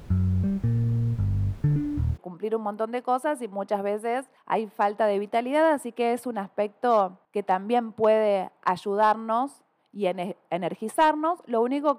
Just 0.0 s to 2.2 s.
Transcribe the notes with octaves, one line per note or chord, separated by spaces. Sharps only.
F#2
G3
A#2
G1
D3
D4
D#1